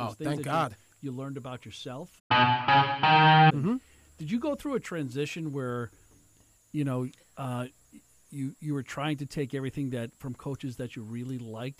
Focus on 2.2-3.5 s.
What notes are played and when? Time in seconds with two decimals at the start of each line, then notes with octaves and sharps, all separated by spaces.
2.31 B2
2.68 C#3
3.03 D#3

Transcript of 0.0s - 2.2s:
Oh, thank God. You, you learned about yourself.